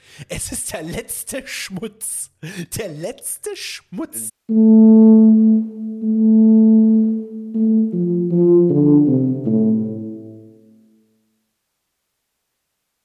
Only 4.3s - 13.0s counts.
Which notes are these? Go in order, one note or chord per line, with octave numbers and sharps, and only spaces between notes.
A3
A3
A3
F3
F3
D3
C3
A2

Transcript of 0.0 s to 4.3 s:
Es ist der letzte Schmutz. Der letzte an Schmutz.